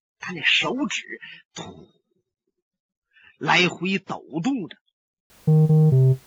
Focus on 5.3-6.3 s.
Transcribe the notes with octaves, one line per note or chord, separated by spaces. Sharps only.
D#3
D#3
C3